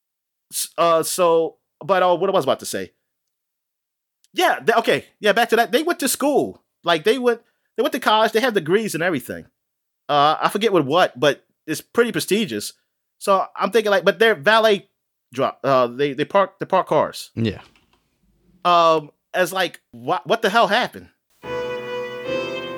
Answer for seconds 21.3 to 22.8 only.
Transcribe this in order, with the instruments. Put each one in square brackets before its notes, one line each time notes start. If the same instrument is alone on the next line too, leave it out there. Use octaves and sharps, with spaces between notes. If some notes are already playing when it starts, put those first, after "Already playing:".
[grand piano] C2 B2 A3 [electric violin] B4
[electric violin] B4
[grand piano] E2 C3 F3 B3 E4 [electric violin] C5